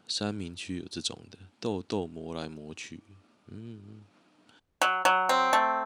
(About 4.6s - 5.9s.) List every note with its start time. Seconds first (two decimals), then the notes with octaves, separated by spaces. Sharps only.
4.82 F#3
5.05 F#3
5.29 C4
5.53 A3